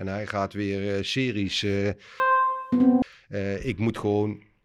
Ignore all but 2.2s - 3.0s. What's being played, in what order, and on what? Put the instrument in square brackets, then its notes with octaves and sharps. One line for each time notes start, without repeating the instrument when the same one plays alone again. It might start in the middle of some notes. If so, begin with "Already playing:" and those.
Already playing: [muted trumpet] C5
[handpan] B3
C4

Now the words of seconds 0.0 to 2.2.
En hij gaat weer series.